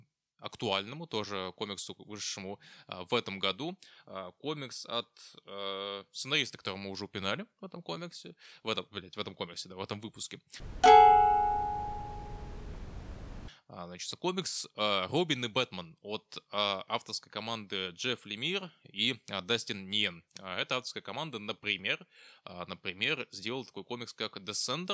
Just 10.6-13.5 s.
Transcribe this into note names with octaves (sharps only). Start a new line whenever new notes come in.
G#4 A4 F#5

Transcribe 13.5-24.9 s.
Значит, комикс Робин и Бэтмен от авторской команды Джефф Лемир и Дастин Нгуен. Эта авторская команда, например, например, сделала такой комикс, как а,